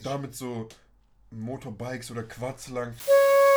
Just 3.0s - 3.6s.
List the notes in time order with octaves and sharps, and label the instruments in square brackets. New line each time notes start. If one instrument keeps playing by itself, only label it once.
[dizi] C#5